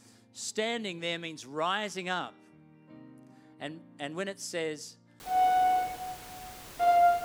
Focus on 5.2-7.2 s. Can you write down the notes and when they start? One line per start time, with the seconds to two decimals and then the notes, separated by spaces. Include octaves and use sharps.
5.29 F#5
6.80 F5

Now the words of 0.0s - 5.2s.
Standing there means rising up. And, and when it says